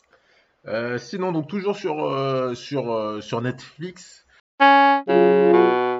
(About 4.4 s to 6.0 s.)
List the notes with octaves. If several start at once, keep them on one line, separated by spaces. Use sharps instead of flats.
C#4
C#3 F#3 F4 G#4
B2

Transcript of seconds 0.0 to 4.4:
Euh, sinon, donc toujours sur euh, sur sur Netflix.